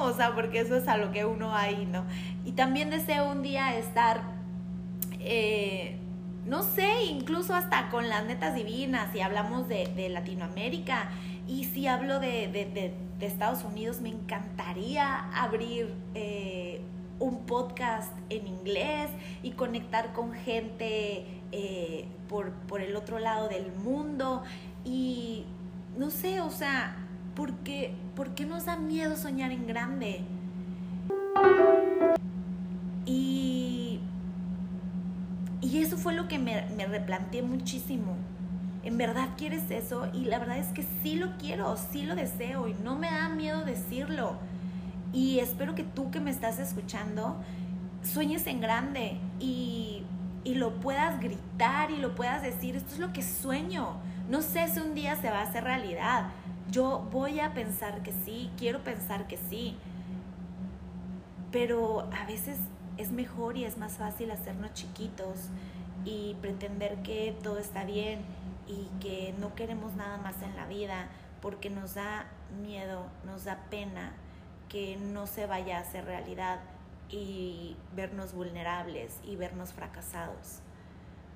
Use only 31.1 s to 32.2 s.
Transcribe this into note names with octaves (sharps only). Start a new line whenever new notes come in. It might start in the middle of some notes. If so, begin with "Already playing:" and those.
Already playing: G4
G4
F#4
E4
E4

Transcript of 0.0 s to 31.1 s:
O sea, porque eso es a lo que uno hay, ¿no? Y también deseo un día estar eh, no sé, incluso hasta con las netas divinas, si hablamos de, Latinoamérica y si hablo de, Estados Unidos, me encantaría abrir eh, un podcast en inglés y conectar con gente eh, por, por el otro lado del mundo. Y no sé, o sea, ¿por qué, ¿por qué nos da miedo soñar en grande?